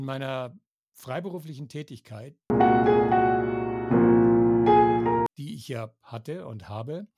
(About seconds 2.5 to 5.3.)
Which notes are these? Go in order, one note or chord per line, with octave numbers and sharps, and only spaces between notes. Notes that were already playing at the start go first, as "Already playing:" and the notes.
Already playing: C2 A#2 G#3
F#4 F#5
G#4 G#5
F#4 F#5
C2 A#2 F3
G#4 G#5
A#4 A#5